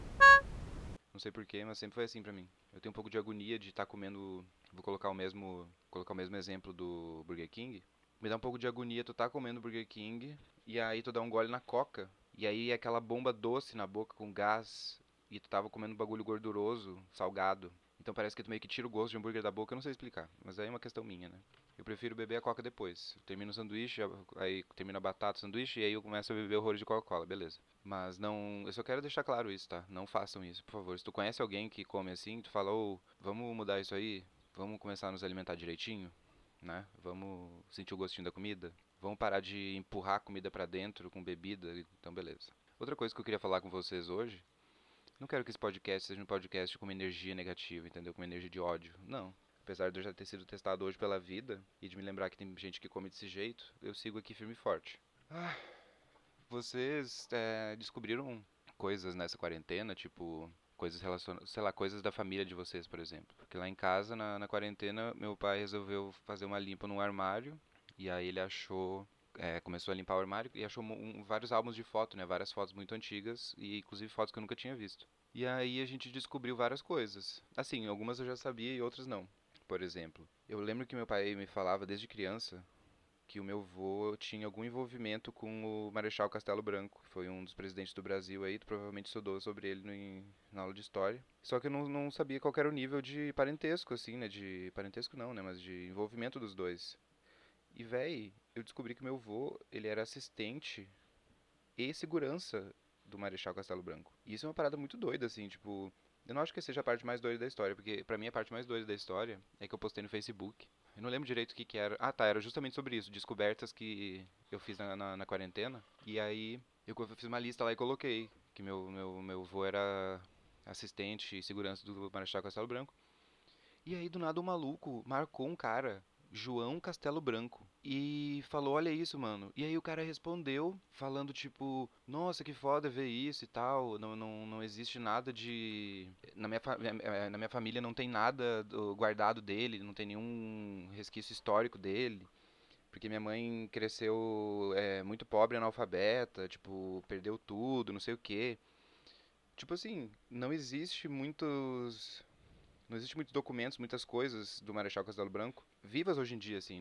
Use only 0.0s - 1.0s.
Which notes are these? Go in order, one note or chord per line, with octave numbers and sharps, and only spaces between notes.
C#5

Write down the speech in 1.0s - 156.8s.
Não sei porquê, mas sempre foi assim pra mim. Eu tenho um pouco de agonia de estar tá comendo. Vou colocar o mesmo. Colocar o mesmo exemplo do Burger King. Me dá um pouco de agonia tu tá comendo Burger King e aí tu dá um gole na coca. E aí é aquela bomba doce na boca com gás. E tu tava comendo um bagulho gorduroso, salgado. Então parece que tu meio que tira o gosto de hambúrguer da boca, eu não sei explicar. Mas aí é uma questão minha, né? Eu prefiro beber a coca depois. Eu termino o sanduíche, aí termino a batata, o sanduíche, e aí eu começo a beber horrores de Coca-Cola, beleza. Mas não. Eu só quero deixar claro isso, tá? Não façam isso, por favor. Se tu conhece alguém que come assim, tu fala, ô, vamos mudar isso aí? Vamos começar a nos alimentar direitinho? Né? Vamos sentir o gostinho da comida? Vamos parar de empurrar comida para dentro com bebida? Então, beleza. Outra coisa que eu queria falar com vocês hoje. Não quero que esse podcast seja um podcast com uma energia negativa, entendeu? Com uma energia de ódio. Não. Apesar de eu já ter sido testado hoje pela vida e de me lembrar que tem gente que come desse jeito, eu sigo aqui firme e forte. Ah, vocês é, descobriram coisas nessa quarentena, tipo coisas relacionadas, sei lá, coisas da família de vocês, por exemplo. Porque lá em casa, na, na quarentena, meu pai resolveu fazer uma limpa num armário e aí ele achou é, começou a limpar o armário e achou um, vários álbuns de foto, né? Várias fotos muito antigas e inclusive fotos que eu nunca tinha visto. E aí a gente descobriu várias coisas. Assim, algumas eu já sabia e outras não por exemplo. Eu lembro que meu pai me falava desde criança que o meu avô tinha algum envolvimento com o Marechal Castelo Branco, que foi um dos presidentes do Brasil aí, tu provavelmente estudou sobre ele no, na aula de história. Só que eu não, não sabia qual era o nível de parentesco, assim, né, de... parentesco não, né, mas de envolvimento dos dois. E, véi, eu descobri que meu avô, ele era assistente e segurança do Marechal Castelo Branco. E isso é uma parada muito doida, assim, tipo... Eu não acho que seja a parte mais doida da história, porque pra mim a parte mais doida da história é que eu postei no Facebook. Eu não lembro direito o que, que era. Ah, tá, era justamente sobre isso, descobertas que eu fiz na, na, na quarentena. E aí eu fiz uma lista lá e coloquei que meu, meu, meu avô era assistente e segurança do Marechal Castelo Branco. E aí do nada o maluco marcou um cara João Castelo Branco. E falou: Olha isso, mano. E aí o cara respondeu, falando tipo: Nossa, que foda ver isso e tal. Não, não, não existe nada de. Na minha, eh, na minha família não tem nada guardado dele, não tem nenhum resquício histórico dele. Porque minha mãe cresceu é, muito pobre, analfabeta, tipo, perdeu tudo, não sei o quê. Tipo assim, não existe muitos não existe muitos documentos, muitas coisas do Marechal Castelo Branco vivas hoje em dia, assim,